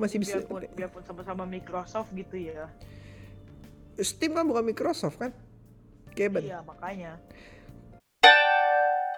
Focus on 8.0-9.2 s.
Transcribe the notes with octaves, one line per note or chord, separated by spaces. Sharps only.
D5 F#5 G5 A5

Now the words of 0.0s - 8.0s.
masih bisa biarpun biarpun sama-sama Microsoft gitu ya. Steam kan bukan Microsoft kan? Keben iya makanya